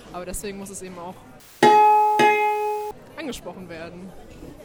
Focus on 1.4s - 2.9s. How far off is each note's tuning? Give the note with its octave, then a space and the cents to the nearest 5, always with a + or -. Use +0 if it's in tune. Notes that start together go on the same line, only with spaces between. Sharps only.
G#4 +35
G#4 +25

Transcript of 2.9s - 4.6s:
angesprochen werden.